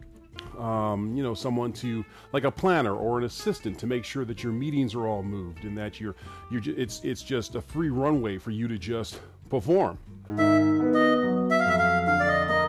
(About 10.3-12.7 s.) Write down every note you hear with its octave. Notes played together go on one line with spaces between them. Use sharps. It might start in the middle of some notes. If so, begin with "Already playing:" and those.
Already playing: G#2
D#3 E5
B3
D#5
F#3
E5
F5
F2 E5
F5
D3 F5
D5
D#5
A#3 D#5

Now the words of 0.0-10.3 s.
um, you know, someone to like a planner or an assistant to make sure that your meetings are all moved and that you're you're it's it's just a free runway for you to just perform,